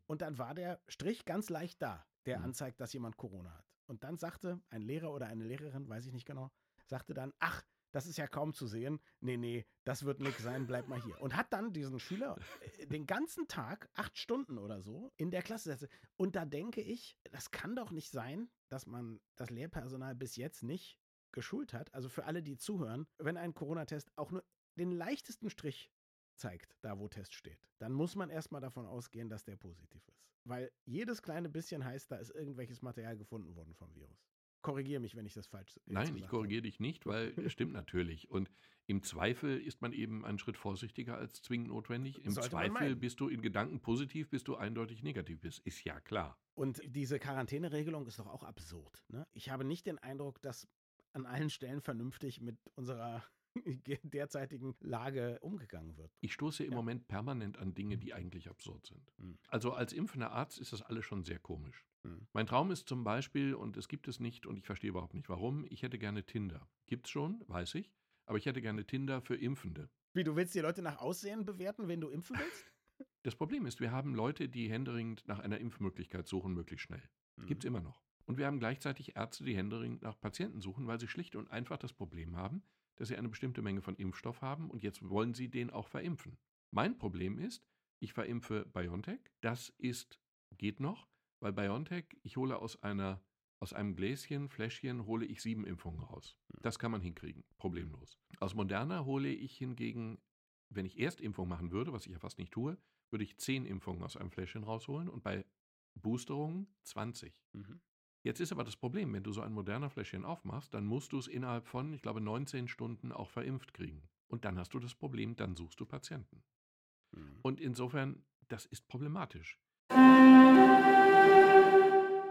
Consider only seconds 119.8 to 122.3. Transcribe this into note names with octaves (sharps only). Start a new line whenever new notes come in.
C4
G4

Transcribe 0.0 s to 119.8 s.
Und dann war der Strich ganz leicht da der mhm. anzeigt, dass jemand Corona hat. Und dann sagte ein Lehrer oder eine Lehrerin, weiß ich nicht genau, sagte dann, ach, das ist ja kaum zu sehen. Nee, nee, das wird nichts sein, bleib mal hier. Und hat dann diesen Schüler äh, den ganzen Tag, acht Stunden oder so, in der Klasse setzt. Und da denke ich, das kann doch nicht sein, dass man das Lehrpersonal bis jetzt nicht geschult hat. Also für alle, die zuhören, wenn ein Corona-Test auch nur den leichtesten Strich zeigt, da wo Test steht, dann muss man erstmal davon ausgehen, dass der positiv ist. Weil jedes kleine bisschen heißt, da ist irgendwelches Material gefunden worden vom Virus. Korrigiere mich, wenn ich das falsch sage. Nein, ich korrigiere dich nicht, weil es stimmt natürlich. Und im Zweifel ist man eben einen Schritt vorsichtiger als zwingend notwendig. Im Sollte Zweifel bist du in Gedanken positiv, bis du eindeutig negativ bist. Ist ja klar. Und diese Quarantäneregelung ist doch auch absurd. Ne? Ich habe nicht den Eindruck, dass an allen Stellen vernünftig mit unserer derzeitigen Lage umgegangen wird. Ich stoße im ja. Moment permanent an Dinge, die eigentlich absurd sind. Mhm. Also als impfender Arzt ist das alles schon sehr komisch. Mhm. Mein Traum ist zum Beispiel, und es gibt es nicht, und ich verstehe überhaupt nicht warum, ich hätte gerne Tinder. Gibt es schon, weiß ich, aber ich hätte gerne Tinder für Impfende. Wie, du willst die Leute nach Aussehen bewerten, wenn du impfen willst? Das Problem ist, wir haben Leute, die händeringend nach einer Impfmöglichkeit suchen, möglichst schnell. Mhm. Gibt es immer noch. Und wir haben gleichzeitig Ärzte, die händeringend nach Patienten suchen, weil sie schlicht und einfach das Problem haben, dass sie eine bestimmte Menge von Impfstoff haben und jetzt wollen sie den auch verimpfen. Mein Problem ist, ich verimpfe BioNTech. Das ist, geht noch, weil BioNTech, ich hole aus einer aus einem Gläschen, Fläschchen hole ich sieben Impfungen raus. Das kann man hinkriegen, problemlos. Aus Moderna hole ich hingegen, wenn ich Erstimpfung machen würde, was ich ja fast nicht tue, würde ich zehn Impfungen aus einem Fläschchen rausholen und bei Boosterungen 20. Mhm. Jetzt ist aber das Problem, wenn du so ein moderner Fläschchen aufmachst, dann musst du es innerhalb von, ich glaube, 19 Stunden auch verimpft kriegen. Und dann hast du das Problem, dann suchst du Patienten. Mhm. Und insofern, das ist problematisch.